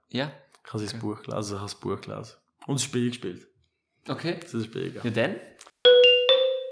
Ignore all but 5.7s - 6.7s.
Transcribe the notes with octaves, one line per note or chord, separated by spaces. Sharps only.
B4
F7
C5